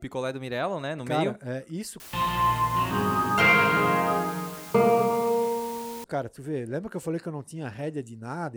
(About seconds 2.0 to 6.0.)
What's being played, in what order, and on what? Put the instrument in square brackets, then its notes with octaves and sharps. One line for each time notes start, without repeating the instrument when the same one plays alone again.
[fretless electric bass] A#1 [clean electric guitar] D#2 C5 A5 [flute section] C6
[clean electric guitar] F2 F#3
[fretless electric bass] G2 B2 D#3 [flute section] G#4 D#6 G6
[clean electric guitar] C2 C#5 [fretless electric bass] G#2 D#3 [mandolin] A#4 C5 F5
[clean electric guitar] F2 [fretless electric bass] D#3 [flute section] D#4 G#4
[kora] A#3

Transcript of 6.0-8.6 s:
cara, tu vê, lembra que eu falei que eu não tinha rédea de nada